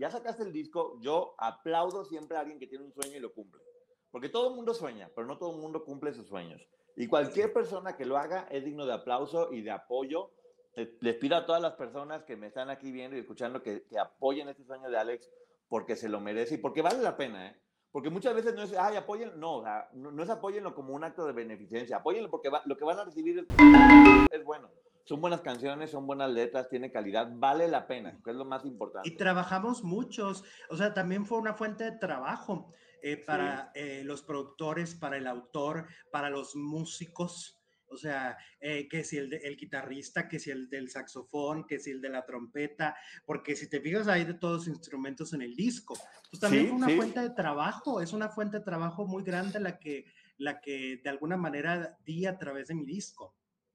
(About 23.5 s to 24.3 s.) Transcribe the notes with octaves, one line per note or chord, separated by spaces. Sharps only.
D4
C4
D4
G4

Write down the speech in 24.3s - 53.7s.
es, bueno. Son buenas canciones, son buenas letras, tiene calidad, vale la pena, que es lo más importante. Y trabajamos muchos, o sea, también fue una fuente de trabajo eh, para eh, los productores, para el autor, para los músicos. O sea, eh, que si el, el, guitarrista, que si el del saxofón, que si el de la trompeta, porque si te fijas hay de todos los instrumentos en el disco. Pues también es una fuente de trabajo, es una fuente de trabajo muy grande la que, la que de alguna manera di a través de mi disco.